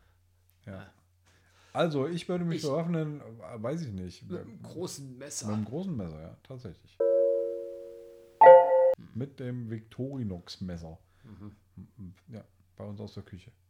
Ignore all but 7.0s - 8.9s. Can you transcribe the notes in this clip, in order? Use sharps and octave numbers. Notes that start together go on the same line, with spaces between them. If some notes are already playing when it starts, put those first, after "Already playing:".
Already playing: F4 A#4 C#5
C5 F5 A5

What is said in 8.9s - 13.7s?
Mhm. Mit dem Victorinox-Messer. Ja, bei uns aus der Küche.